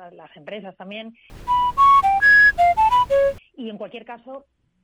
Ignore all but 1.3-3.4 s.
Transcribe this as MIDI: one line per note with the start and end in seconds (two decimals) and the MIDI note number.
1.48 1.70 83
1.77 1.99 85
2.03 2.20 79
2.21 2.49 92
2.58 2.72 77
2.77 2.88 81
2.91 3.03 83
3.10 3.28 73